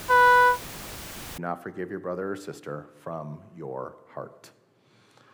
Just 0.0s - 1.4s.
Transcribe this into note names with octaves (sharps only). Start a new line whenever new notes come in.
B4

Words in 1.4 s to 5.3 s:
not forgive your brother or sister from your heart.